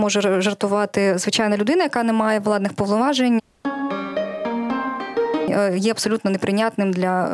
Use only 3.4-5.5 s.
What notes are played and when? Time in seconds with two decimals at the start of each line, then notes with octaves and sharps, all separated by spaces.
3.65 C#4
3.90 G3
4.16 D#5
4.45 A#3
4.70 C4
5.00 G4
5.17 A#4
5.34 D#4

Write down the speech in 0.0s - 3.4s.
може жартувати звичайна людина, яка не має владних повноважень,